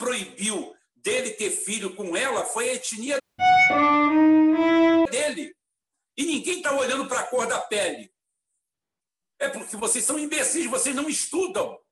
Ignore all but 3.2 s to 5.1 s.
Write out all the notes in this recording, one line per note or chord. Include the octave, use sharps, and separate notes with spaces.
F#5
D4
D#4
E4